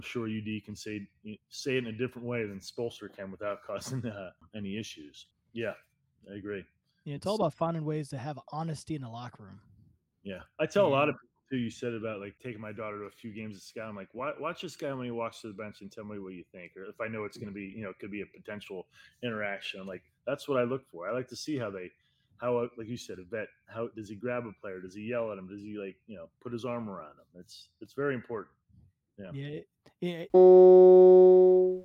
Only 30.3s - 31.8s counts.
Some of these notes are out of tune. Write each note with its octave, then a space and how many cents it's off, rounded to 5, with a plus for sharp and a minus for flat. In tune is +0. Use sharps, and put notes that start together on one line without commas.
F#3 -10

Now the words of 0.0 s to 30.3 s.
sure UD can say say it in a different way than Spoelstra can without causing uh, any issues. Yeah, I agree. Yeah, it's all about finding ways to have honesty in the locker room. Yeah, I tell a lot of people too. You said about like taking my daughter to a few games of scout. I'm like, watch this guy when he walks to the bench and tell me what you think, or if I know it's going to be, you know, it could be a potential interaction. I'm like, that's what I look for. I like to see how they, how like you said, a vet. How does he grab a player? Does he yell at him? Does he like, you know, put his arm around him? It's it's very important. Yeah. Yeah. yeah.